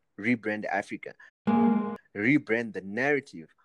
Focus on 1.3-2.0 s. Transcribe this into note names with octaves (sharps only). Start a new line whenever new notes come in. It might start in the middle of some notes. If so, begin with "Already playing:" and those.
G#3 A#3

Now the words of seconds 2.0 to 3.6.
rebrand the narrative